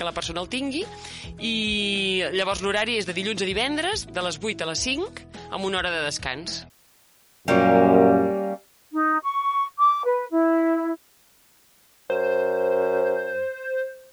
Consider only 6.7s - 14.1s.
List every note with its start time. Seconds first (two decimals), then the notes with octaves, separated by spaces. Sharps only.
7.48 F#2 A#2 G3 A#3 C#4
8.93 D#4
9.23 C#6
9.78 D6
10.05 B4
10.31 E4
12.10 F#2 C5